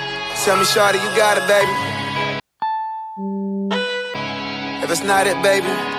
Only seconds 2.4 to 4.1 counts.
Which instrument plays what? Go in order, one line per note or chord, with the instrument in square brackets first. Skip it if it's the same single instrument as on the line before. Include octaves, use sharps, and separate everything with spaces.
[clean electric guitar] A5
[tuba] G3
[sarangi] B4